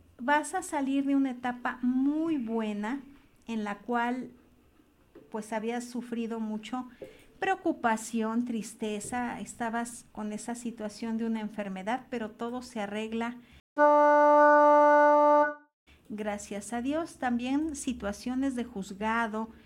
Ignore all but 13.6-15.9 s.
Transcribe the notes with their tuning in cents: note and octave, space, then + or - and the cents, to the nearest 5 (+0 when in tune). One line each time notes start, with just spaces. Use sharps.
D4 +10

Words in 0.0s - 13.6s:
vas a salir de una etapa muy buena en la cual pues habías sufrido mucho preocupación, tristeza, estabas con esa situación de una enfermedad, pero todo se arregla